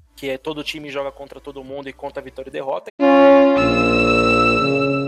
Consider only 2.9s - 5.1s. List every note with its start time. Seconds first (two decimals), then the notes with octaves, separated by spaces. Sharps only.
3.01 C#4 F4
3.57 A#1 E6
4.60 C#3